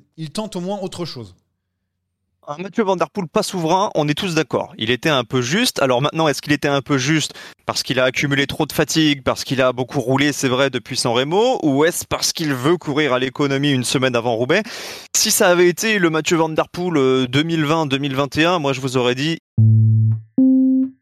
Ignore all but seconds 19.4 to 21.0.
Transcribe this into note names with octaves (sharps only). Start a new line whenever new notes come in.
A2
C4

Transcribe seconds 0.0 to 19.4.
il tente au moins autre chose. Un Mathieu Van Der Poel pas souverain, on est tous d'accord. Il était un peu juste. Alors maintenant, est-ce qu'il était un peu juste parce qu'il a accumulé trop de fatigue, parce qu'il a beaucoup roulé, c'est vrai, depuis San Remo, ou est-ce parce qu'il veut courir à l'économie une semaine avant Roubaix? Si ça avait été le Mathieu Van Der Poel 2020-2021, moi je vous aurais dit,